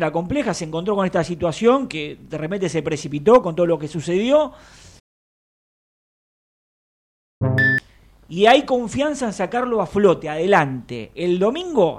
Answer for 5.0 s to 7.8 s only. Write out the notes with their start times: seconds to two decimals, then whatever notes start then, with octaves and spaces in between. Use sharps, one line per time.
7.41 G#2 C3
7.58 A6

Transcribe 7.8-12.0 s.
Y hay confianza en sacarlo a flote, adelante. El domingo,